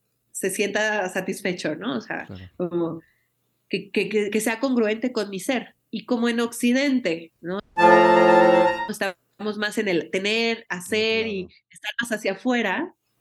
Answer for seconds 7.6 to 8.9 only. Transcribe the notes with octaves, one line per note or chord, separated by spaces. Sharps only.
A2 F3 A5
A#5
A5
A#5
A5
A#5
A5
A#5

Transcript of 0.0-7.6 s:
se sienta satisfecho, ¿no? O sea, como que, que, que, sea congruente con mi ser y como en Occidente, ¿no?